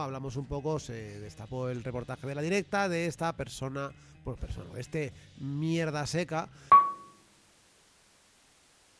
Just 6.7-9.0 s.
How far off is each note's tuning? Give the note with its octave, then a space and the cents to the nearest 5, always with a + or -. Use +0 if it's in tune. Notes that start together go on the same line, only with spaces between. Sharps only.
C#6 +25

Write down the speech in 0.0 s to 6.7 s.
Hablamos un poco, se destapó el reportaje de la directa de esta persona, pues persona, de este mierda seca